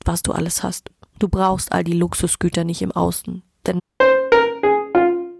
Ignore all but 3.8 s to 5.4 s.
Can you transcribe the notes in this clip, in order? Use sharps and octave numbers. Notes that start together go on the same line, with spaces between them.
C5
A#4
G#4
F4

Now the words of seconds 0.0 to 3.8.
was du alles hast. Du brauchst all die Luxusgüter nicht im Außen. Denn